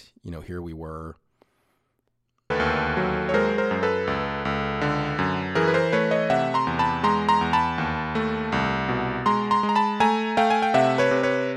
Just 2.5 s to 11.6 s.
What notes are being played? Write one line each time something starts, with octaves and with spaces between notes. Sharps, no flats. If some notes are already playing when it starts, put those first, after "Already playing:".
Already playing: D2 D#3 A4 B4
D#2
F#3
C#5
G#3 A#4 C5
A#4 C5
F#2
A4 B4
C#2
C#2
D3
F#2
E3 G#4 A#4
B4
A#4 C5
A3 B4 C#5
C#5 D#5
C3 E5 F#5
A#5 C6
E2
A5 B5
G#3 A#5 C6
A#5 C6
E2
A5 B5
D#2
A3
C2
B2
G#3 A#5 C6
A#5 C6
G#3
A#5
A5 B5
A3 G#5 A#5
A3 F5 G5
G#5
G5
C3 E5 F#5
B4 C#5
C3
B4 C#5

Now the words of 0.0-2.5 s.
you know, here we were,